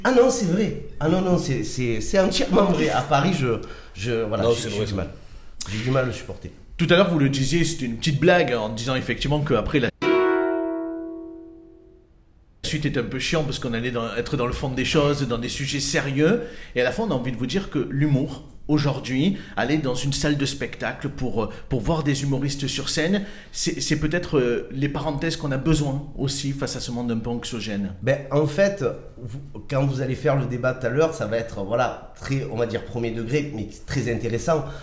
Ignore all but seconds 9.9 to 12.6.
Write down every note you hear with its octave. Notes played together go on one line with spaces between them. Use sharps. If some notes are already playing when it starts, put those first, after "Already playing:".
E4 F#4 A#4